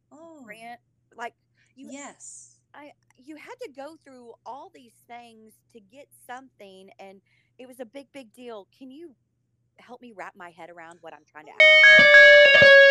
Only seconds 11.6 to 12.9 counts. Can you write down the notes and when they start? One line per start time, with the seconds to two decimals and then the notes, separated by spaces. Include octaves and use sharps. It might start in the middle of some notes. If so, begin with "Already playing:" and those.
Already playing: D#5 C#7
11.84 G#6
12.00 D5
12.14 G#6
12.45 C#5 F7
12.54 D5
12.62 C#5